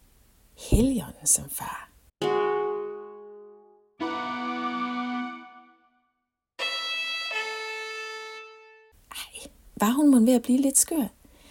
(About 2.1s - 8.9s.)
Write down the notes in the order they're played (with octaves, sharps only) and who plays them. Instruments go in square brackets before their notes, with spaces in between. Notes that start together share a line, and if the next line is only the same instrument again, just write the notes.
[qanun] G#3 F#4
[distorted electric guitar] B3 A#5 [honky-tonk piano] E4 B4 [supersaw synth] F#5 [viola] D6
[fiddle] E5
A4